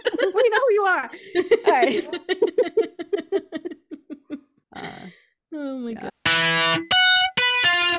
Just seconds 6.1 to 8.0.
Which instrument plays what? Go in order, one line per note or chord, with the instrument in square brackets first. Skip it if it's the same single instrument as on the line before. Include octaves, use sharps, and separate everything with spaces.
[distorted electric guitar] E3
F#5
B4
F4